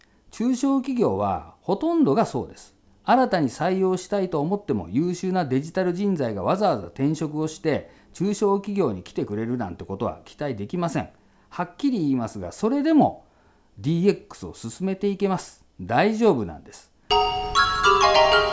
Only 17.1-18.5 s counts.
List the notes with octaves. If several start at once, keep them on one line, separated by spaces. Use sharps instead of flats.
G#4 F#5 A#5
C#6 E6 F6 G#6
G4 G#4 B5 D6 F6
D#5 F5 G#5 C6 C#6
D#5 E5 G5 A#5 G7
G#4 F6